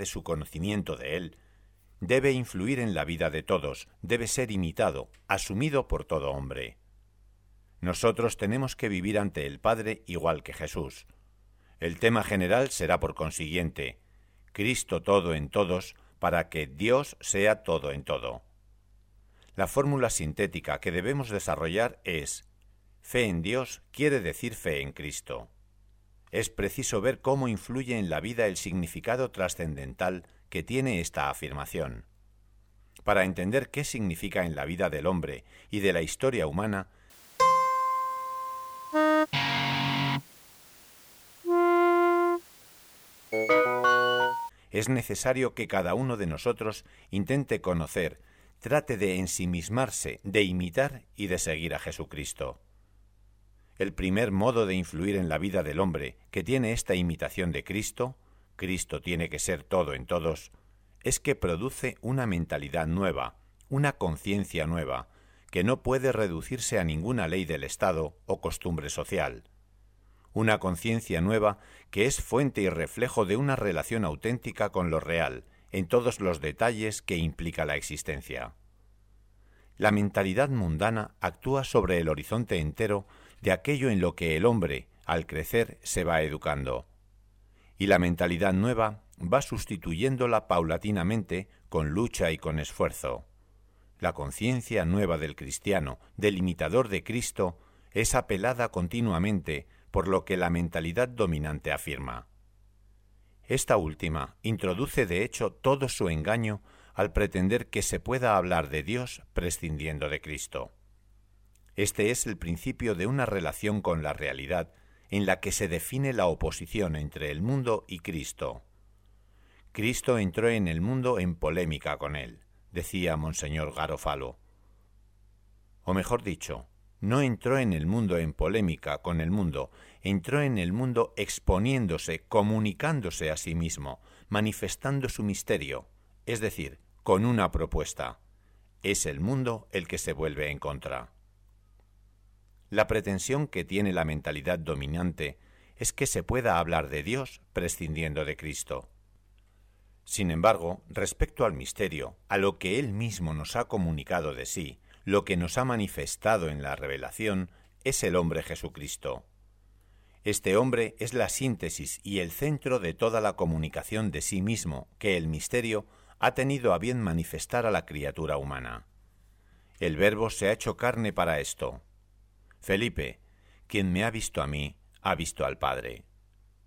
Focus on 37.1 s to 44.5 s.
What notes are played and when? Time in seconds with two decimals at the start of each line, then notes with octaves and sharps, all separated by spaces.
37.40 C5
38.95 D#4
39.33 C#3 A#3
41.45 F4
43.32 A2 C#7
43.49 D#4 B4 D#6 C#7
43.65 B2
43.84 C#6 F#6
44.20 A#5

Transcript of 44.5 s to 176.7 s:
es necesario que cada uno de nosotros intente conocer, trate de ensimismarse, de imitar y de seguir a Jesucristo. El primer modo de influir en la vida del hombre que tiene esta imitación de Cristo, Cristo tiene que ser todo en todos, es que produce una mentalidad nueva, una conciencia nueva, que no puede reducirse a ninguna ley del Estado o costumbre social. Una conciencia nueva que es fuente y reflejo de una relación auténtica con lo real, en todos los detalles que implica la existencia. La mentalidad mundana actúa sobre el horizonte entero de aquello en lo que el hombre, al crecer, se va educando. Y la mentalidad nueva va sustituyéndola paulatinamente con lucha y con esfuerzo. La conciencia nueva del cristiano, del imitador de Cristo, es apelada continuamente por lo que la mentalidad dominante afirma. Esta última introduce de hecho todo su engaño al pretender que se pueda hablar de Dios prescindiendo de Cristo. Este es el principio de una relación con la realidad en la que se define la oposición entre el mundo y Cristo. Cristo entró en el mundo en polémica con él decía Monseñor Garofalo. O mejor dicho, no entró en el mundo en polémica con el mundo, entró en el mundo exponiéndose, comunicándose a sí mismo, manifestando su misterio, es decir, con una propuesta. Es el mundo el que se vuelve en contra. La pretensión que tiene la mentalidad dominante es que se pueda hablar de Dios prescindiendo de Cristo. Sin embargo, respecto al misterio, a lo que Él mismo nos ha comunicado de sí, lo que nos ha manifestado en la revelación, es el hombre Jesucristo. Este hombre es la síntesis y el centro de toda la comunicación de sí mismo que el misterio ha tenido a bien manifestar a la criatura humana. El Verbo se ha hecho carne para esto. Felipe, quien me ha visto a mí, ha visto al Padre.